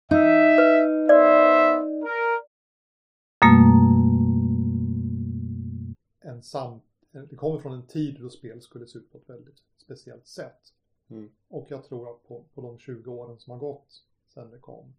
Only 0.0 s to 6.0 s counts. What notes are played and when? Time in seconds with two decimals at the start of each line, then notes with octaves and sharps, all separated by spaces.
0.11 D#4 E5
0.58 B4
1.09 B3 C5 D5 E5
2.04 A#4
3.42 F#2 B2 G3 A3 A#3